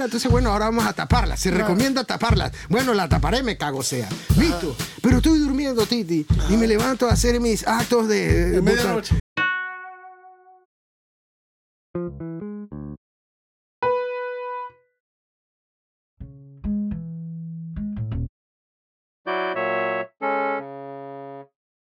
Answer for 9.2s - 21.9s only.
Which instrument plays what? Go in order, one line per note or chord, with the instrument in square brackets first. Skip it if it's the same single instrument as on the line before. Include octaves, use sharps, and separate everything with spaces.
[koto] F#4
[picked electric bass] F3
C#2
E3
G#3
D2
[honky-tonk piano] B4
[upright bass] C#3
G#3
E3
G#3
A2
D#1
[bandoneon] F#3 E4 F#4 D5 G6
A#2 F#3 C#5 E5
G#3 C#4 A4
C#3